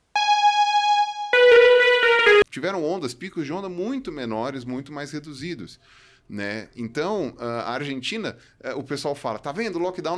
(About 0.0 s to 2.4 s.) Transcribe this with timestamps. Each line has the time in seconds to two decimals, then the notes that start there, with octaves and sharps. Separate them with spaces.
0.15 G#5
1.33 B4
1.51 A#4
1.56 B4
1.80 B4
2.03 A#4
2.19 A#4
2.26 G#4